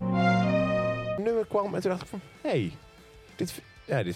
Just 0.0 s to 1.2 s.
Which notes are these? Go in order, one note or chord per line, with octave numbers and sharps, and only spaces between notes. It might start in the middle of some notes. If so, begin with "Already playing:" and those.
Already playing: A#2 F#3 C4
F5
D#5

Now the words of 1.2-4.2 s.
nummer kwam, en toen dacht ik van... Hé, hey, dit, ja, dit